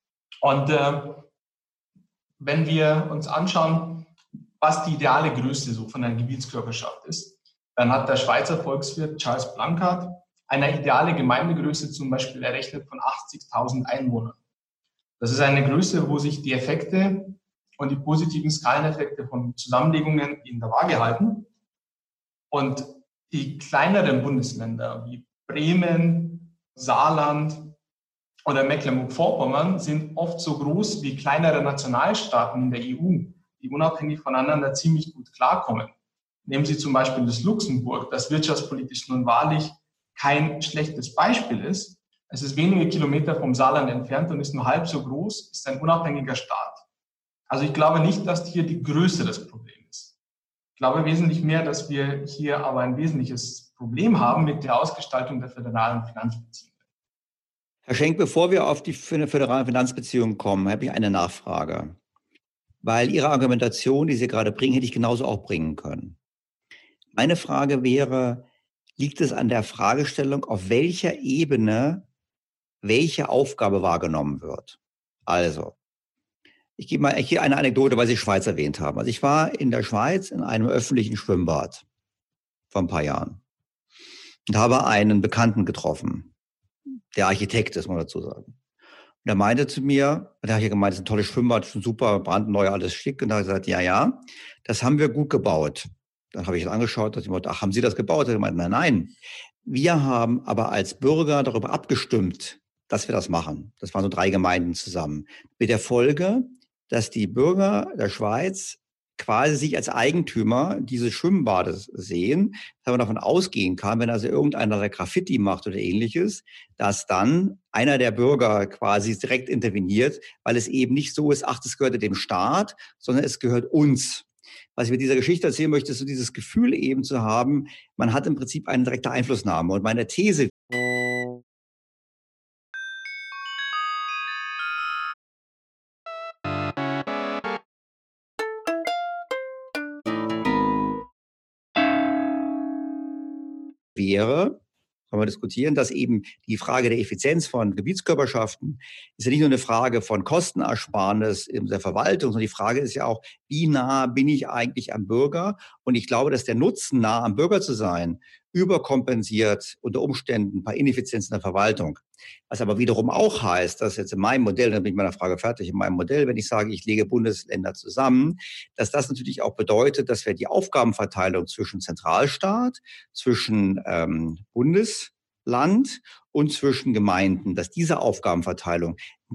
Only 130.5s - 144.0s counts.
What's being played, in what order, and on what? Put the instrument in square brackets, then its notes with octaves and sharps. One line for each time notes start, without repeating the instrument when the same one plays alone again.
[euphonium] B2 [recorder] B6
[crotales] G6
C#7
C#6
F#7
G#6
D#6
D#7
A6
F6
E6
[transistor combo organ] E5
G2 D3 F4 E5 D#6
C#3 C#4 E4 F#4
G#3 B3 C#4 D5 E5
G3 A#3 G#4 A4 F5 C#6
[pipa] A4
E4
F5
C5
D4
[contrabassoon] A2 [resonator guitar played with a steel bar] E3 D#4 D5
[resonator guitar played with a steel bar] E3
[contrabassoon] G#1 [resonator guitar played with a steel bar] B3 A#4 B4
[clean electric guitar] C#4 D#4 E5 F5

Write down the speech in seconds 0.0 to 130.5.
Und äh, wenn wir uns anschauen, was die ideale Größe so von einer Gebietskörperschaft ist, dann hat der Schweizer Volkswirt Charles Blankert eine ideale Gemeindegröße zum Beispiel errechnet von 80.000 Einwohnern. Das ist eine Größe, wo sich die Effekte und die positiven Skaleneffekte von Zusammenlegungen in der Waage halten. Und die kleineren Bundesländer wie Bremen, Saarland oder Mecklenburg-Vorpommern sind oft so groß wie kleinere Nationalstaaten in der EU, die unabhängig voneinander ziemlich gut klarkommen. Nehmen Sie zum Beispiel das Luxemburg, das wirtschaftspolitisch nun wahrlich kein schlechtes Beispiel ist. Es ist wenige Kilometer vom Saarland entfernt und ist nur halb so groß, ist ein unabhängiger Staat. Also ich glaube nicht, dass hier die Größe das Problem ist. Ich glaube wesentlich mehr, dass wir hier aber ein wesentliches Problem haben mit der Ausgestaltung der föderalen Finanzbeziehungen. Herr Schenk, bevor wir auf die föderalen Finanzbeziehungen kommen, habe ich eine Nachfrage. Weil Ihre Argumentation, die Sie gerade bringen, hätte ich genauso auch bringen können. Meine Frage wäre, liegt es an der Fragestellung, auf welcher Ebene welche Aufgabe wahrgenommen wird? Also, ich gebe mal hier eine Anekdote, weil Sie Schweiz erwähnt haben. Also ich war in der Schweiz in einem öffentlichen Schwimmbad vor ein paar Jahren und habe einen Bekannten getroffen, der Architekt ist, muss man dazu sagen. Und er meinte zu mir, der hat ja gemeint, das ist ein tolles Schwimmbad, schon super, brandneu, alles schick. Und er hat gesagt, ja, ja, das haben wir gut gebaut. Dann habe ich es angeschaut, dass ich meinte, ach, haben Sie das gebaut? Er meinte, nein, nein. Wir haben aber als Bürger darüber abgestimmt, dass wir das machen. Das waren so drei Gemeinden zusammen. Mit der Folge, dass die Bürger der Schweiz quasi sich als Eigentümer dieses Schwimmbades sehen, dass man davon ausgehen kann, wenn also irgendeiner Graffiti macht oder ähnliches, dass dann einer der Bürger quasi direkt interveniert, weil es eben nicht so ist, ach, das gehört dem Staat, sondern es gehört uns. Was ich mit dieser Geschichte erzählen möchte, ist so dieses Gefühl eben zu haben, man hat im Prinzip eine direkte Einflussnahme. Und meine These